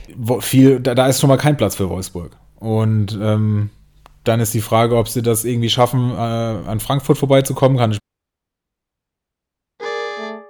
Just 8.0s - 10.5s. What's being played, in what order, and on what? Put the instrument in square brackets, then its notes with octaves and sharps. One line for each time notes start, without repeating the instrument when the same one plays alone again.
[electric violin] G#4 D5 [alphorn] A#4
[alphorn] A3